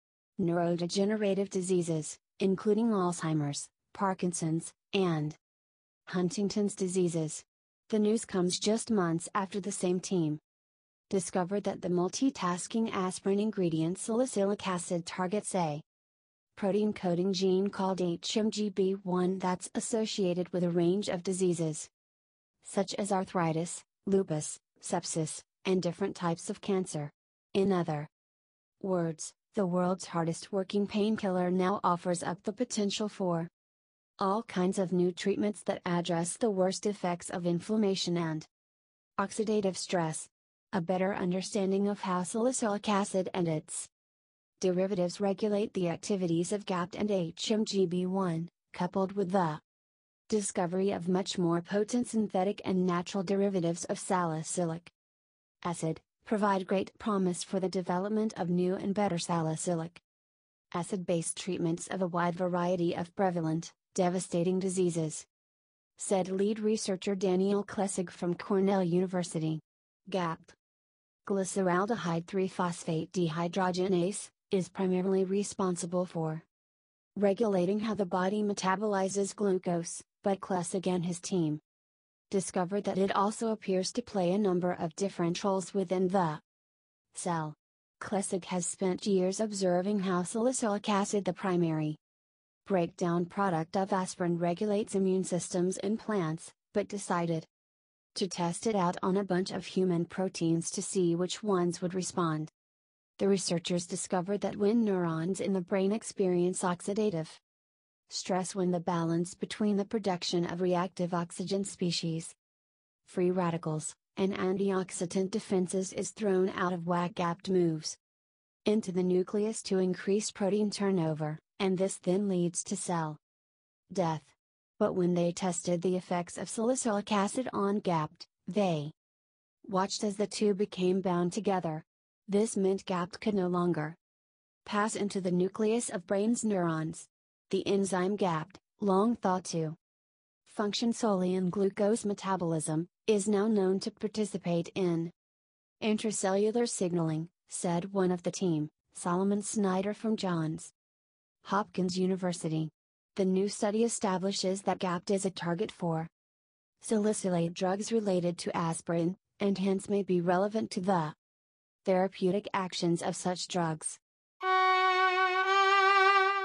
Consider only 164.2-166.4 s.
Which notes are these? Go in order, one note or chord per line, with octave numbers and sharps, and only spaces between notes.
F#4
G4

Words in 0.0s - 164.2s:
neurodegenerative diseases, including Alzheimer's, Parkinson's, and Huntington's diseases. The news comes just months after the same team discovered that the multitasking aspirin ingredient salicylic acid targets a protein coding gene called HMGB1 that's associated with a range of diseases, such as arthritis, lupus, sepsis, and different types of cancer. In other words, the world's hardest working painkiller now offers up the potential for all kinds of new treatments that address the worst effects of inflammation and oxidative stress. A better understanding of how salicylic acid and its derivatives regulate the activities of GAPDH and HMGB1, coupled with the discovery of much more potent synthetic and natural derivatives of salicylic acid, provide great promise for the development of new and better salicylic acid based treatments of a wide variety of prevalent, devastating diseases. Said lead researcher Daniel Klessig from Cornell University. GAP Glyceraldehyde 3 phosphate dehydrogenase, is primarily responsible for regulating how the body metabolizes glucose, but Klessig and his team discovered that it also appears to play a number of different roles within the cell. Klessig has spent years observing how salicylic acid, the primary breakdown product of aspirin, regulates immune systems in plants, but decided to test it out on a bunch of human proteins to see which ones would respond the researchers discovered that when neurons in the brain experience oxidative stress when the balance between the production of reactive oxygen species, free radicals, and antioxidant defenses is thrown out of whack GAPDH moves into the nucleus to increase protein turnover, and this then leads to cell death. But when they tested the effects of salicylic acid on GAPDH, they watched as the two became bound together, this meant GAPDH could no longer pass into the nucleus of brain's neurons. The enzyme GAPDH, long thought to function solely in glucose metabolism, is now known to participate in intracellular signaling, said one of the team, Solomon Snyder from Johns Hopkins University. The new study establishes that GAPDH is a target for salicylate drugs related to aspirin, and hence may be relevant to the therapeutic actions of such drugs.